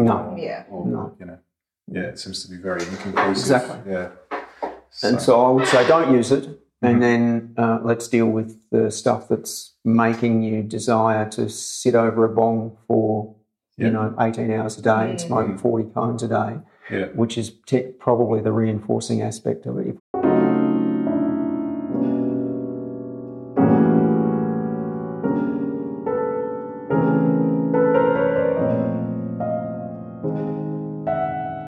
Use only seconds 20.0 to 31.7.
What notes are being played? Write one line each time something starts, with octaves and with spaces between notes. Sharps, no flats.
F#4
C#3 F#3 A3 C4 D#4 F4
D4 E4
B2 G3 A#3 C#4
A2 E3 G3 A#3 C#4 F#4 G#4
D3 G3 A#3 C#4 G#4 A#4
A4 B4
C#3 E3 A3 C4 G#4 A#4
A4 B4
A#4 C5
B4 C#5
C5 D5
A#2 F3 A3 C4 C#5 D#5
D#5 F5
D#3 G#3 C4
E5 F#5